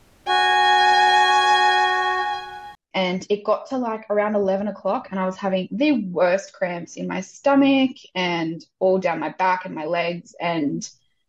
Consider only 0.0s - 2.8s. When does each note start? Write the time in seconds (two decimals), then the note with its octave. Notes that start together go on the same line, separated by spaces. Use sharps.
0.28 F#4 G#5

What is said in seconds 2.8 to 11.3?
And it got to like around 11 o'clock and I was having the worst cramps in my stomach and all down my back and my legs. And